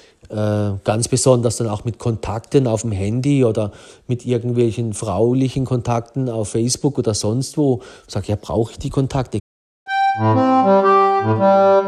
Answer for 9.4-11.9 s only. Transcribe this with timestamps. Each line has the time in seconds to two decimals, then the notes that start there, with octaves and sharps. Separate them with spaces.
9.88 G5
10.17 A2
10.34 C4
10.63 G3
10.83 G4
11.21 A2
11.38 G3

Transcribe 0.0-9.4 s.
ganz besonders dann auch mit Kontakten auf dem Handy oder mit irgendwelchen fraulichen Kontakten auf Facebook oder sonst wo. Ich sage, ja, brauche ich die Kontakte?